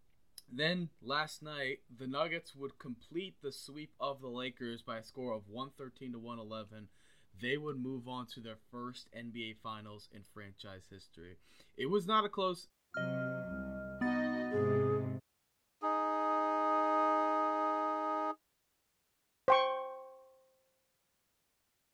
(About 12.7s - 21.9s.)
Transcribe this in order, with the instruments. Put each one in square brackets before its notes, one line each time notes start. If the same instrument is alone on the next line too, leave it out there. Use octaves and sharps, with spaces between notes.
[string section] C3 F#3 [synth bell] D#5 F6
[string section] C2
[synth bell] B3 A6 [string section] D#4 F#4 D#5
[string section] G#2 C3 G#3 [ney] G#4
[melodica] D#4 G#4
[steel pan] C5 G5 C#6